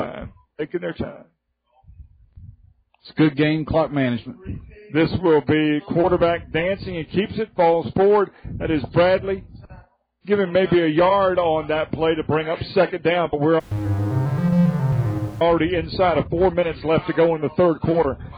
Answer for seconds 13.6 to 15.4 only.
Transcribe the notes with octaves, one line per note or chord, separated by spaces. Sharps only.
G#2
G2
G#2
C3
D3
F3
F3
D3
C3
A#2
G#2